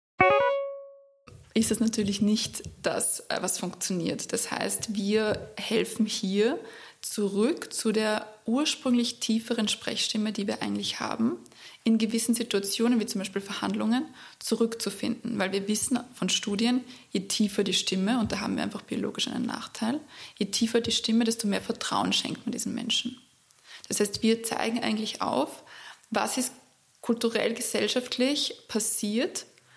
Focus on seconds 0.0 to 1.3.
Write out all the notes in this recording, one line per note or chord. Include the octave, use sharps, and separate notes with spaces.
F#4 C#5
G#4
B4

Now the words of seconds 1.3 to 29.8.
ist es natürlich nicht das, äh, was funktioniert. Das heißt, wir helfen hier zurück zu der ursprünglich tieferen Sprechstimme, die wir eigentlich haben, in gewissen Situationen, wie zum Beispiel Verhandlungen, zurückzufinden. Weil wir wissen von Studien, je tiefer die Stimme, und da haben wir einfach biologisch einen Nachteil, je tiefer die Stimme, desto mehr Vertrauen schenkt man diesen Menschen. Das heißt, wir zeigen eigentlich auf, was ist kulturell, gesellschaftlich passiert